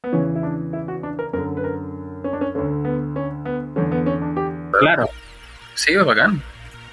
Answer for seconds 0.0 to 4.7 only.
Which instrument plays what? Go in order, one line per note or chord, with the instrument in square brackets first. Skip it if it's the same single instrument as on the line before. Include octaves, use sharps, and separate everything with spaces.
[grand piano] B3
E2 C#3 E3 C#4
E4
D4
E4
F#4
D4
A#4
F#2 A#4
D3
B4
A#4
C#4
D4
C#4
D2 D3 C#4
B3
C#4
B3
E2 D3 C#4
B3
C#4
D4
G4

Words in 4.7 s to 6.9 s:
claro. Sí, es bacán.